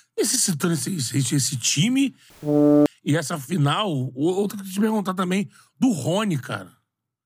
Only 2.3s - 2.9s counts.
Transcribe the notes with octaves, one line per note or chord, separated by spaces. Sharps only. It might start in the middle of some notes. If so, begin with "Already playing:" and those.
D3